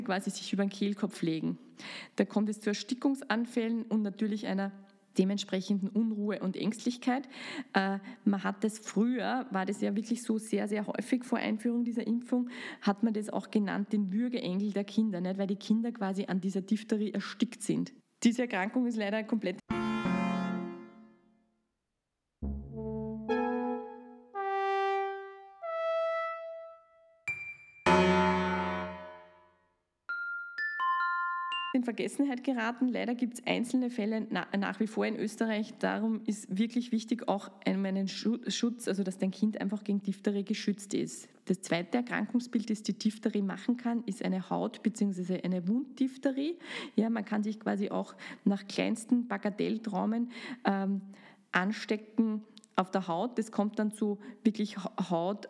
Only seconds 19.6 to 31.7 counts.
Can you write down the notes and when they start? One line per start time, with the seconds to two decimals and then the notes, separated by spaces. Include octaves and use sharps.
19.71 C#3 A3 F4
20.05 F#3 A3 C4
22.42 C#2
22.73 A3
23.29 B3 A4 G#5
24.36 G4
25.65 E5
27.28 D7
27.86 F2 F#3 D#5 A5 D#7
30.09 F6
30.58 A6
30.80 C6
31.00 F6
31.52 F7